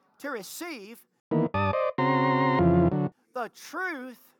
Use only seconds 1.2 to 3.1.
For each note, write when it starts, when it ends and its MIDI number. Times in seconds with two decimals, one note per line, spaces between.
1.31 1.46 51
1.31 1.46 52
1.31 1.46 58
1.31 1.46 59
1.54 1.71 43
1.54 1.71 74
1.54 1.71 81
1.54 1.71 87
1.73 1.89 72
1.73 1.89 74
1.73 1.89 75
1.98 2.59 49
1.98 2.59 60
1.98 2.59 66
1.98 2.59 82
1.98 2.59 84
2.59 2.88 41
2.59 2.88 49
2.59 2.88 52
2.59 2.88 53
2.59 2.88 65
2.92 3.07 50
2.92 3.07 54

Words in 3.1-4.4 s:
the truth